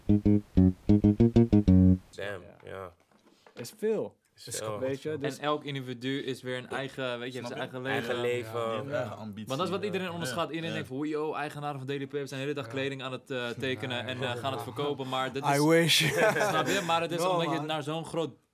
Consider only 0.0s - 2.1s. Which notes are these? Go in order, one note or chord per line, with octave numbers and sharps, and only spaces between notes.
G#2
G#2
F#2
G#2
G#2
A#2
A#2
G#2
F#2